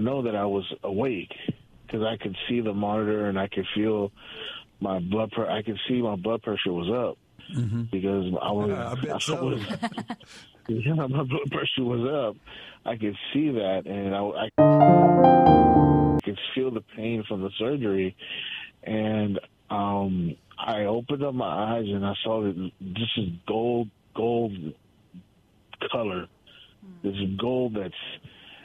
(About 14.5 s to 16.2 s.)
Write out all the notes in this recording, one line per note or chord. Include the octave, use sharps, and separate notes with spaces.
D3 D#5
F5
F3
F5
C4
G5
D#2 G5
D3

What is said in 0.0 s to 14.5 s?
know that I was awake because I could see the monitor and I could feel my blood pressure. I could see my blood pressure was up because I was. I bet so. was yeah, my blood pressure was up. I could see that, and I, I